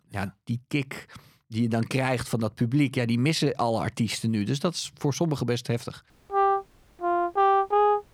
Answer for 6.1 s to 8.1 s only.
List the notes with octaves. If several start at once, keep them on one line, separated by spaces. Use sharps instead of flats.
G4
F4
G4
G#4